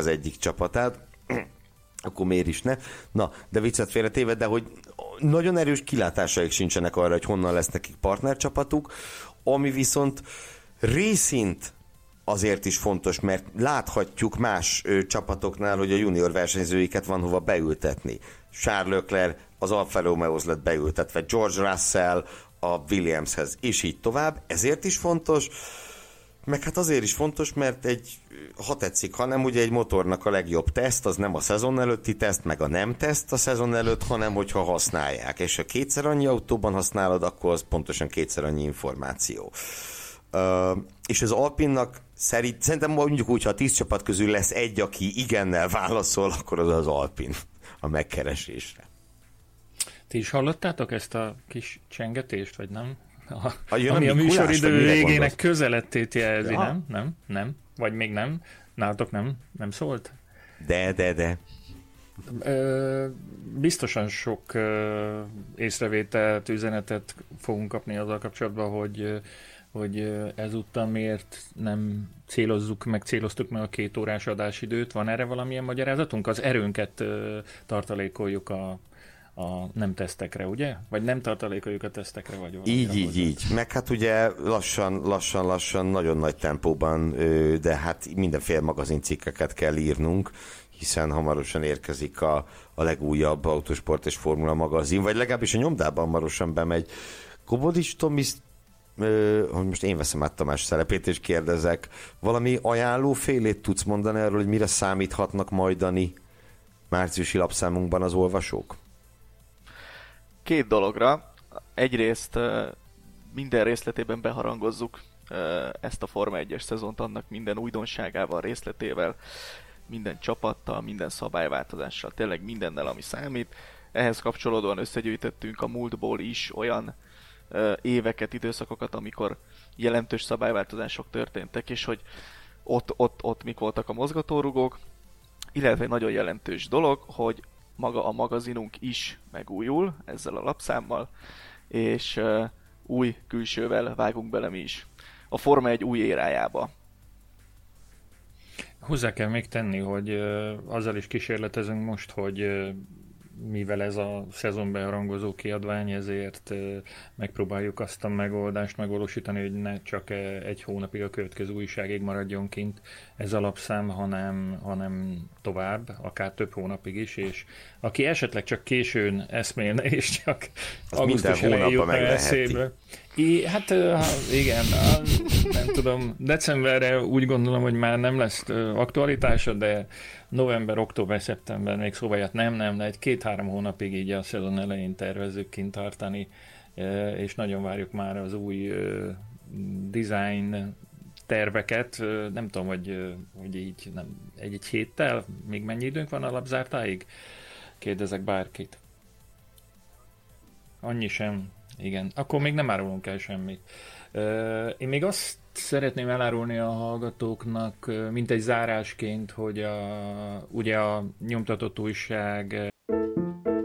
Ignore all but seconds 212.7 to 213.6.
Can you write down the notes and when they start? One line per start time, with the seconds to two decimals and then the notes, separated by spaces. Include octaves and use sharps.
212.89 A3 E4 A4
213.17 F3
213.45 A3 E4 A4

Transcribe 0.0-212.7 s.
az egyik csapatát, akkor miért is ne? Na, de viccet félretéve, de hogy nagyon erős kilátásaik sincsenek arra, hogy honnan lesz nekik partnercsapatuk, ami viszont részint azért is fontos, mert láthatjuk más ö, csapatoknál, hogy a junior versenyzőiket van hova beültetni. Charles Leclerc az Alfa Romeo lett beültetve, George Russell a Williamshez, és így tovább. Ezért is fontos, meg hát azért is fontos, mert egy, ha tetszik, hanem ugye egy motornak a legjobb teszt, az nem a szezon előtti teszt, meg a nem teszt a szezon előtt, hanem hogyha használják. És ha kétszer annyi autóban használod, akkor az pontosan kétszer annyi információ. Uh, és az Alpinnak szerint, szerintem mondjuk úgy, ha a tíz csapat közül lesz egy, aki igennel válaszol, akkor az az Alpin a megkeresésre. Ti is hallottátok ezt a kis csengetést, vagy nem? A, a jön, ami a műsoridő végének közelettét jelzi, ja. nem? Nem? Nem? Vagy még nem? Nálatok nem? Nem szólt? De, de, de. Ö, biztosan sok ö, észrevételt, üzenetet fogunk kapni azzal kapcsolatban, hogy hogy ezúttal miért nem célozzuk meg, céloztuk meg a két órás adásidőt. Van erre valamilyen magyarázatunk? Az erőnket tartalékoljuk a, a nem tesztekre, ugye? Vagy nem tartalékoljuk a tesztekre, vagy Így, így, így. Meg hát ugye lassan, lassan, lassan, nagyon nagy tempóban, de hát mindenféle magazincikkeket kell írnunk, hiszen hamarosan érkezik a, a legújabb autósport és formula magazin, vagy legalábbis a nyomdában hamarosan bemegy. Kobodics Tomis hogy most én veszem át Tamás szerepét, és kérdezek, valami ajánló félét tudsz mondani arról, hogy mire számíthatnak majdani márciusi lapszámunkban az olvasók? Két dologra. Egyrészt minden részletében beharangozzuk ezt a Forma 1-es szezont annak minden újdonságával, részletével, minden csapattal, minden szabályváltozással, tényleg mindennel, ami számít. Ehhez kapcsolódóan összegyűjtöttünk a múltból is olyan éveket, időszakokat, amikor jelentős szabályváltozások történtek, és hogy ott, ott, ott mik voltak a mozgatórugók, illetve egy nagyon jelentős dolog, hogy maga a magazinunk is megújul ezzel a lapszámmal, és új külsővel vágunk bele mi is. A Forma egy új érájába. Hozzá kell még tenni, hogy azzal is kísérletezünk most, hogy mivel ez a szezonban rangozó kiadvány, ezért megpróbáljuk azt a megoldást megvalósítani, hogy ne csak egy hónapig a következő újságig maradjon kint ez alapszám, hanem, hanem tovább, akár több hónapig is, és aki esetleg csak későn eszmélne, és csak az augusztus elején jutna eszébe. I, hát igen, nem tudom, decemberre úgy gondolom, hogy már nem lesz aktualitása, de november, október, szeptember még szóval jött, nem, nem, de egy két-három hónapig így a szezon elején tervezzük kint tartani, és nagyon várjuk már az új design terveket, nem tudom, hogy, hogy így nem, egy-egy héttel, még mennyi időnk van a lapzártáig? Kérdezek bárkit. Annyi sem. Igen, akkor még nem árulunk el semmit. Én még azt szeretném elárulni a hallgatóknak, mint egy zárásként, hogy a, ugye a nyomtatott újság